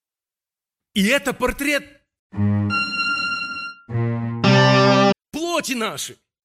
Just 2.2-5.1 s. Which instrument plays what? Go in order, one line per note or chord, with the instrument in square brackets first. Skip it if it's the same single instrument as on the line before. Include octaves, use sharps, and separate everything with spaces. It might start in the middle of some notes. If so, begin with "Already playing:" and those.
[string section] G#2
F6
A#2
[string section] C3 A5 [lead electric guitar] G3